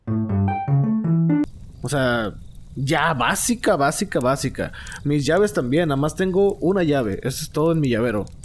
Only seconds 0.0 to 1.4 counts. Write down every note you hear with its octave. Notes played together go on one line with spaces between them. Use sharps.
A2
G2
G5
C#3
A3
E3
D4